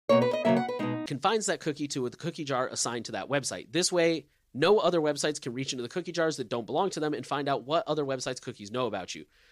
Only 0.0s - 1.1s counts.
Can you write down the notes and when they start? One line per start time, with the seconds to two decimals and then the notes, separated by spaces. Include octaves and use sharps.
0.09 B2 A#3 C#5
0.22 B4
0.33 D#5
0.45 C#3 F#3 A#3 E5
0.57 F#5
0.68 B4
0.79 B2 G#3 D#4